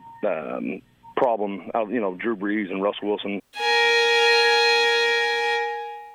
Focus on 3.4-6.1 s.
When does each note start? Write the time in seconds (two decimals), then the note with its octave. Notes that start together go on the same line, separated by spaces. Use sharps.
3.58 A#4 G#5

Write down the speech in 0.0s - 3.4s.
um, problem out. You know, Drew Brees and Russell Wilson.